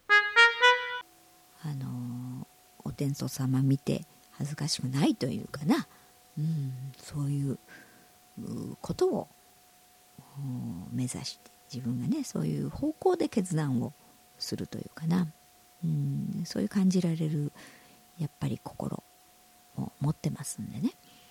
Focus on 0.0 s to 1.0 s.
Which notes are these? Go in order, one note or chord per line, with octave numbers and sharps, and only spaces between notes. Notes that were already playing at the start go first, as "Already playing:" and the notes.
G#4
A#4
B4